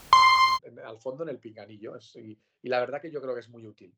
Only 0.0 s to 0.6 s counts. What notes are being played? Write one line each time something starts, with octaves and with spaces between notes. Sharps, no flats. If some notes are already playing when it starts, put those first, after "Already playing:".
C6